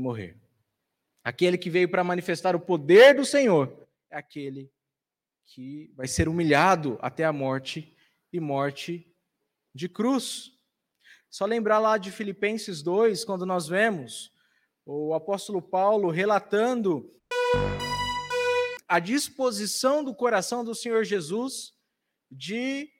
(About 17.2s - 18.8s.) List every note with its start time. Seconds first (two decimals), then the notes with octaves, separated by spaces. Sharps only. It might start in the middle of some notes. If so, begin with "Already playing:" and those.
17.31 B4
17.54 G1
17.79 B5
18.30 B4